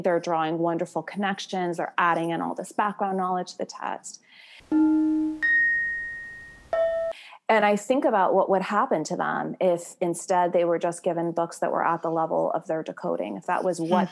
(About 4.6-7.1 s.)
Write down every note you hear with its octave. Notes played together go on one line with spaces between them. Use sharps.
D#4
A#6
E5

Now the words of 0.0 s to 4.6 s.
They're drawing wonderful connections, they're adding in all this background knowledge to the text.